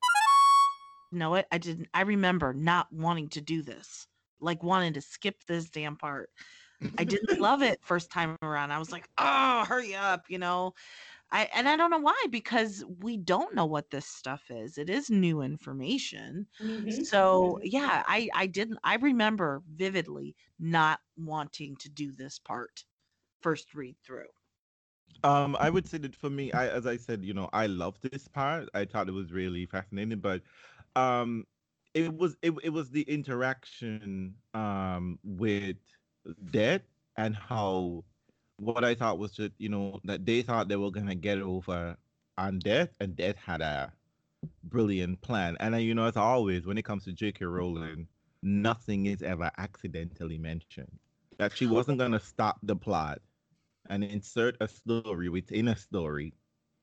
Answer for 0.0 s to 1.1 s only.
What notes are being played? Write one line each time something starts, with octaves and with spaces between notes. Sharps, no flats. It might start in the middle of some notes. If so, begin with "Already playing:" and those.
B5
F6
G#5
A5
C#6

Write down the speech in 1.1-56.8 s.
know it, I didn't. I remember not wanting to do this, like wanting to skip this damn part. I didn't love it first time around. I was like, "Oh, hurry up!" You know. I and I don't know why because we don't know what this stuff is. It is new information. Mm-hmm. So mm-hmm. yeah, I I didn't I remember vividly not wanting to do this part first read through. Um, I would say that for me, I as I said, you know, I loved this part. I thought it was really fascinating, but um it was it, it was the interaction um with death and how what I thought was that you know, that they thought they were gonna get over on death, and death had a brilliant plan. And uh, you know, as always, when it comes to J.K. Rowling, nothing is ever accidentally mentioned. That she wasn't gonna stop the plot and insert a story within a story,